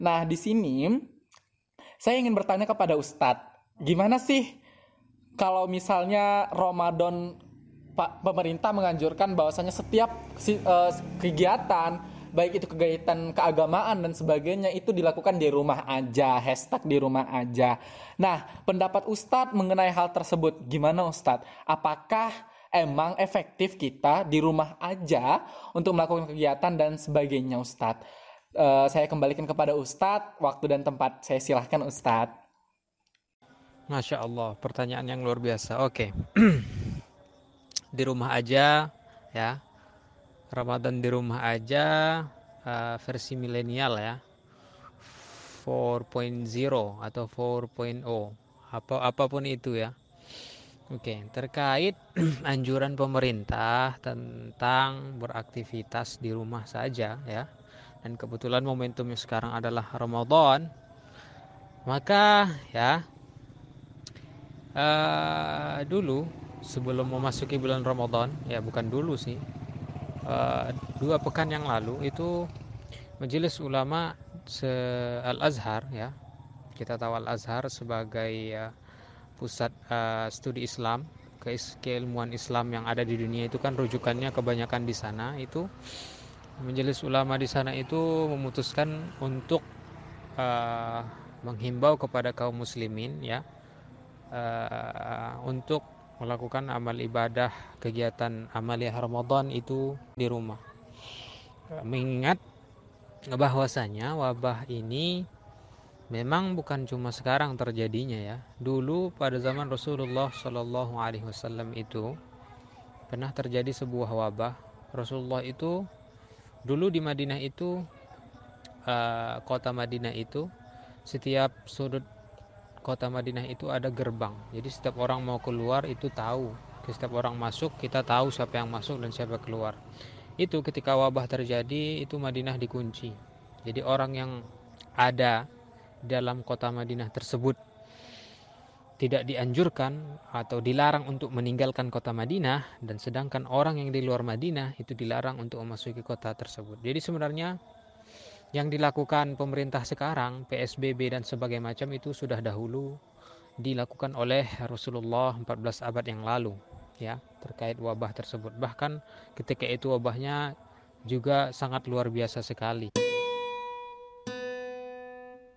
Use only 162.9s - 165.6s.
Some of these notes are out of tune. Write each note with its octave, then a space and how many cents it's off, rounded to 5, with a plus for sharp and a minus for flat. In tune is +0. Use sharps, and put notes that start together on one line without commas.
B4 -25
B3 +20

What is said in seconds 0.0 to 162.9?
nah di sini saya ingin bertanya kepada Ustadz, gimana sih kalau misalnya Ramadan Pak pemerintah menganjurkan bahwasanya setiap uh, kegiatan baik itu kegiatan keagamaan dan sebagainya itu dilakukan di rumah aja, hashtag di rumah aja. Nah, pendapat Ustadz mengenai hal tersebut gimana Ustadz? Apakah emang efektif kita di rumah aja untuk melakukan kegiatan dan sebagainya Ustadz. Uh, saya kembalikan kepada Ustadz, waktu dan tempat saya silahkan Ustadz. Masya Allah, pertanyaan yang luar biasa. Oke, okay. di rumah aja ya, Ramadan di rumah aja uh, versi milenial ya, 4.0 atau 4.0 apa apa pun itu ya Oke, terkait anjuran pemerintah tentang beraktivitas di rumah saja ya. Dan kebetulan momentumnya sekarang adalah Ramadan. Maka ya uh, dulu sebelum memasuki bulan Ramadan, ya bukan dulu sih. Uh, dua pekan yang lalu itu Majelis Ulama Al-Azhar ya. Kita tahu Al-Azhar sebagai uh, pusat uh, studi Islam ke keilmuan Islam yang ada di dunia itu kan rujukannya kebanyakan di sana itu majelis ulama di sana itu memutuskan untuk uh, menghimbau kepada kaum muslimin ya uh, untuk melakukan amal ibadah kegiatan amalia Ramadan itu di rumah mengingat bahwasanya wabah ini memang bukan cuma sekarang terjadinya ya. Dulu pada zaman Rasulullah Shallallahu Alaihi Wasallam itu pernah terjadi sebuah wabah. Rasulullah itu dulu di Madinah itu uh, kota Madinah itu setiap sudut kota Madinah itu ada gerbang. Jadi setiap orang mau keluar itu tahu. Setiap orang masuk kita tahu siapa yang masuk dan siapa keluar. Itu ketika wabah terjadi itu Madinah dikunci. Jadi orang yang ada dalam kota Madinah tersebut tidak dianjurkan atau dilarang untuk meninggalkan kota Madinah dan sedangkan orang yang di luar Madinah itu dilarang untuk memasuki kota tersebut. Jadi sebenarnya yang dilakukan pemerintah sekarang PSBB dan sebagainya macam itu sudah dahulu dilakukan oleh Rasulullah 14 abad yang lalu ya terkait wabah tersebut. Bahkan ketika itu wabahnya juga sangat luar biasa sekali